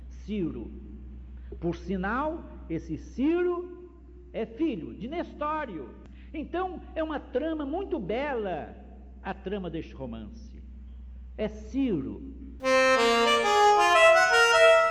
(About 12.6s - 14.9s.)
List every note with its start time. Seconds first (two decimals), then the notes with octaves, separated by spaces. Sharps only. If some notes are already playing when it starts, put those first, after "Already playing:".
12.61 C4
12.97 A#3
13.26 D5
13.44 G#4
13.78 F4
13.95 E5
14.15 F#5
14.31 A#4
14.53 E5